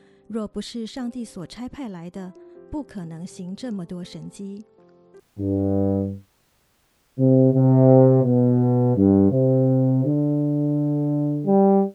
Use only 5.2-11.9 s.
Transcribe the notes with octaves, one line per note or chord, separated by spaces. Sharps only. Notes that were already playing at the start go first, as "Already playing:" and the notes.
G2
C3
C3
B2
G2
C3
D3
G3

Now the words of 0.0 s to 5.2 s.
若不是上帝所差派来的，不可能行这么多神迹。